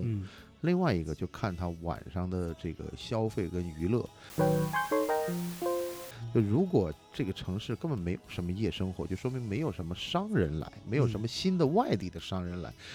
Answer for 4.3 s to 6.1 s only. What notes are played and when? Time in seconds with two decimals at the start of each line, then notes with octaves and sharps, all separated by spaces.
4.37 A1 D#3 F#3 B4 C#5 G5
4.73 G#5 C6 C#6 G6
4.91 D#4 A4 C#5 C6
5.09 A#4 D#5 G5 A#5
5.28 F3
5.62 F4 C5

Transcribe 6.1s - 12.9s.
就如果这个城市根本没有什么夜生活，就说明没有什么商人来，没有什么新的外地的商人来，